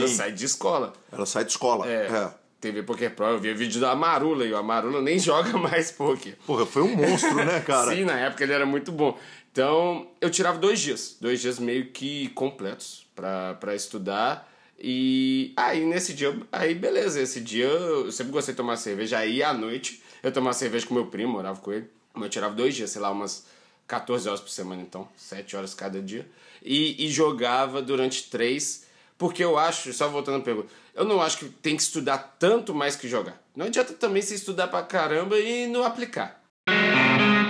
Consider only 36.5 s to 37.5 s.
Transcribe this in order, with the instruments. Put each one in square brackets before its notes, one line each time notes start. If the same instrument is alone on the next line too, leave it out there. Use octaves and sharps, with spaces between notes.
[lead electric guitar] F#3 G#3
A2 C3
G#3